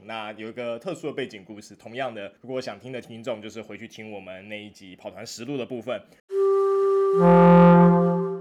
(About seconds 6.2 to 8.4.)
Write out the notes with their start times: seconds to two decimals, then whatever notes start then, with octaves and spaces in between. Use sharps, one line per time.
6.31 G4
7.16 F3